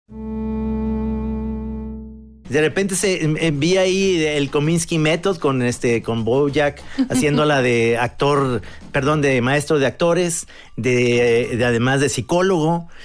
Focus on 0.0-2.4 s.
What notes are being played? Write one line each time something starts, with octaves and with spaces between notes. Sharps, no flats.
C2 A3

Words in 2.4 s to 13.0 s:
De repente se eh, vi ahí el Kominsky Method con este con Bojack haciendo la de actor, perdón, de maestro de actores, de, de además de psicólogo.